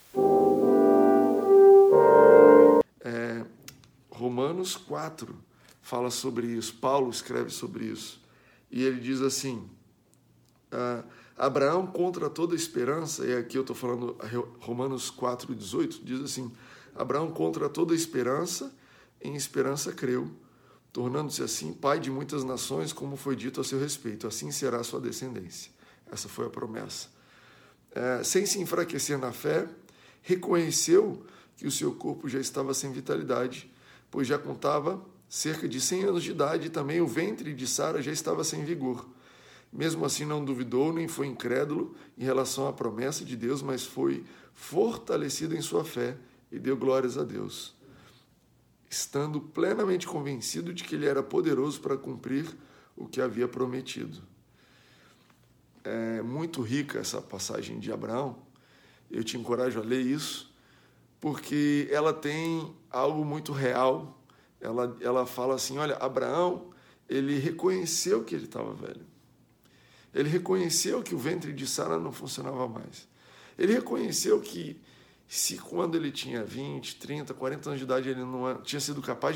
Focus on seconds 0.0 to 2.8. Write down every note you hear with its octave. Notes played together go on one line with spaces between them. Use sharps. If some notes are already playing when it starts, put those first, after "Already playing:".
G#1 E2 C4 G4
A#2 A3 B3 D4 G4
G4
D2 G2 D4 A#4 C5